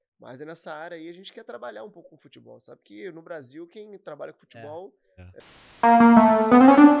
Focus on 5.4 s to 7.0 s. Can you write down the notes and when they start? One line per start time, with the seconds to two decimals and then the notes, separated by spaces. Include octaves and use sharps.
5.83 A#3
6.00 A#3
6.17 A3
6.51 B3
6.61 C4
6.68 C#4
6.77 D4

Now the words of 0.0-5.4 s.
Mas é nessa área aí a gente quer trabalhar um pouco com futebol. Sabe que no Brasil, quem trabalha com futebol é.